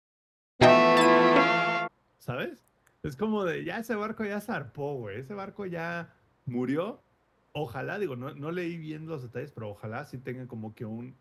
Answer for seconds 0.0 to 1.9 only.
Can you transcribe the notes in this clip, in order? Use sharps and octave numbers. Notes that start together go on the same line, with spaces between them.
B2 E3 F3 A3 B3 D#4 E5 G5
E4 F4 A5 D#7
C#4 F5